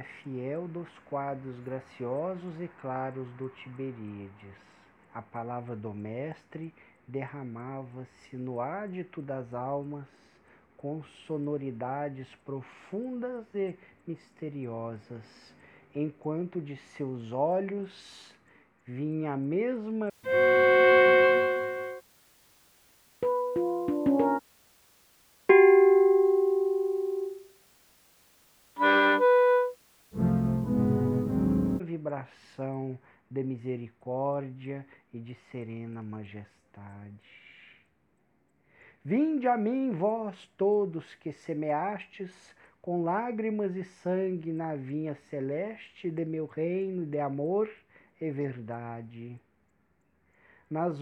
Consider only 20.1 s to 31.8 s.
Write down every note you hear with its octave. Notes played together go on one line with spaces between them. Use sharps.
F#4 C5
B4
F4
D4
C#4
A#4
F#4 G4
G3 D4 B5
B4
C2 F#2 C3 F3 A3
F1 G#2 B2 G#3 B3
A1 D2 D#3 F#3 G#3 C4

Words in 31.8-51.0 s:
vibração de misericórdia e de serena majestade. Vinde a mim, vós todos que semeastes com lágrimas e sangue na vinha celeste de meu reino de amor e verdade. Nas